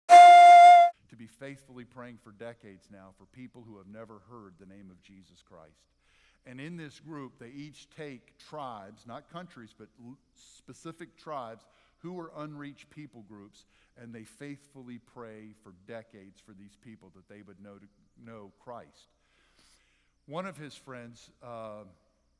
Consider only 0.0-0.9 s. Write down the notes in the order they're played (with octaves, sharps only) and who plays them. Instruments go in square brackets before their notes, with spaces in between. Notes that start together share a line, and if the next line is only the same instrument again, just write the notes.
[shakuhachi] F5